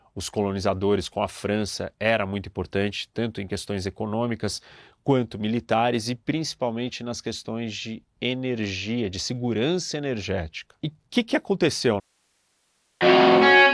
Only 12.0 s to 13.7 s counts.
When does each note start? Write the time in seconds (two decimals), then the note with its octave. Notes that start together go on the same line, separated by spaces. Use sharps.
13.02 F2 A2 F#4
13.42 C#4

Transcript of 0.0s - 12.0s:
os colonizadores, com a França, era muito importante, tanto em questões econômicas quanto militares e principalmente nas questões de energia, de segurança energética. E o que, que aconteceu?